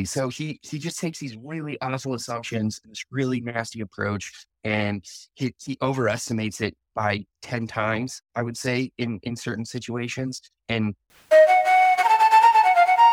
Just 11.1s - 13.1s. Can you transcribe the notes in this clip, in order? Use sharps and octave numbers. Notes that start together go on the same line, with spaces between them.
D#5
F#5
F#5
F#5
A#5
A5
A5
A5
A#5
A5
F#5
F5
F#5
A#5